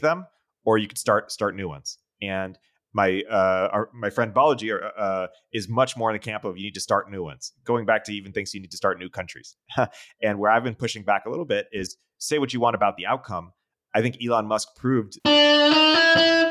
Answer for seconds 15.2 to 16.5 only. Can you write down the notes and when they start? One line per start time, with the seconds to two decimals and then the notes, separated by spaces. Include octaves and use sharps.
15.26 D4
15.71 D#4
15.94 E4
16.17 E4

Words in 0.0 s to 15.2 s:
them or you can start start new ones. And my uh, our, my friend Balaji uh, uh, is much more in the camp of you need to start new ones. Going back to even thinks you need to start new countries. and where I've been pushing back a little bit is say what you want about the outcome. I think Elon Musk proved